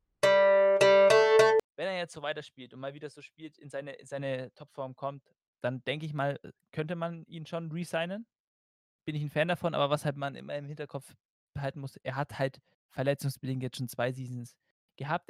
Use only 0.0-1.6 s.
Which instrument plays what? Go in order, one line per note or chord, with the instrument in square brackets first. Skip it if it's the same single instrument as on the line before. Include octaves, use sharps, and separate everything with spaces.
[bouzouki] G3
G3
A3
A3